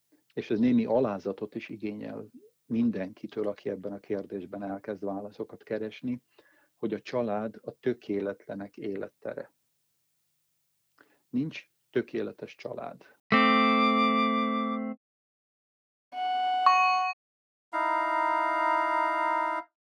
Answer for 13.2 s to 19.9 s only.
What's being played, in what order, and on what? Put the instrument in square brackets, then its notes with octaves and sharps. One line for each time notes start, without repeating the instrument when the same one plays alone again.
[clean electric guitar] A3 C4 [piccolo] D6
[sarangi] F#5
[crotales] C#6
[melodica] D#4 E4 F5 A#5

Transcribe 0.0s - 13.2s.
és ez némi alázatot is igényel mindenkitől, aki ebben a kérdésben elkezd válaszokat keresni, hogy a család a tökéletlenek élettere. Nincs tökéletes család,